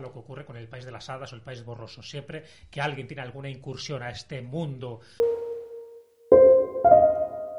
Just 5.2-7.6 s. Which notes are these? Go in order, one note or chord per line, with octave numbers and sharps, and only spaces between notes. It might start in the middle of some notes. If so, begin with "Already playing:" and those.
Already playing: A#4
C5
F5
D#5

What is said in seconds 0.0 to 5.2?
a lo que ocurre con el país de las hadas o el país borroso. Siempre que alguien tiene alguna incursión a este mundo